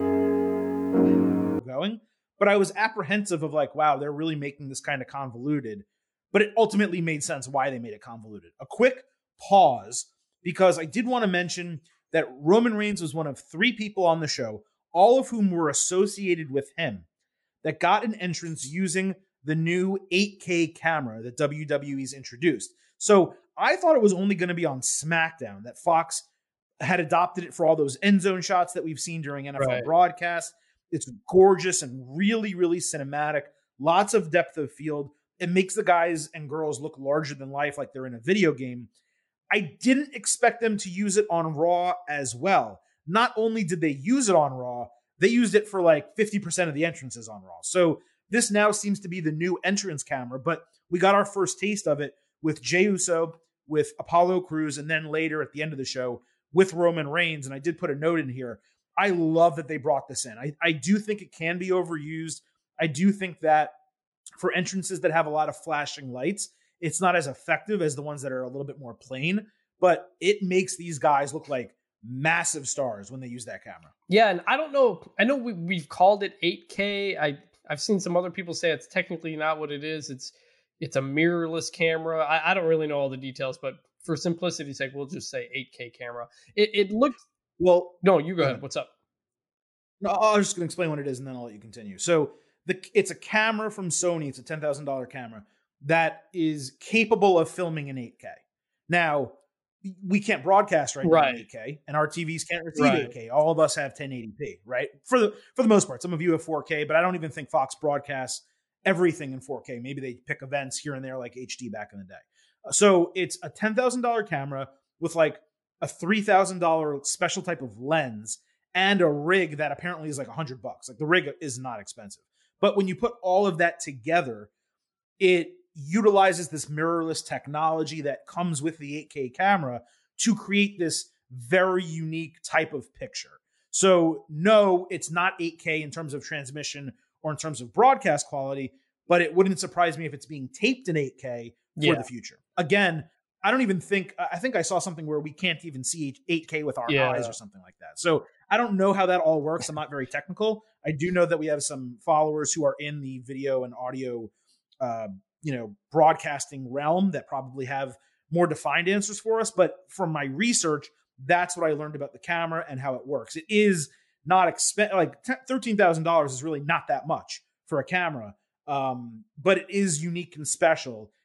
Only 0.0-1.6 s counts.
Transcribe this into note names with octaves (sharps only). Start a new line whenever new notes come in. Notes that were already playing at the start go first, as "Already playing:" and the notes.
Already playing: F#2 A#3 G#4
G#2 F#3 A#3 C#4